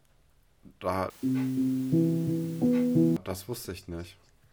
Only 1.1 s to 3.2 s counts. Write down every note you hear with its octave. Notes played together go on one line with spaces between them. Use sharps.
C3
C3
E3
E3
B3
E3